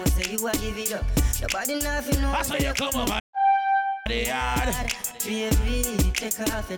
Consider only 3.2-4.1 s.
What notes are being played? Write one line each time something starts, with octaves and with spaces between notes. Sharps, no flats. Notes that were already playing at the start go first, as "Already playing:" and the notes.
G5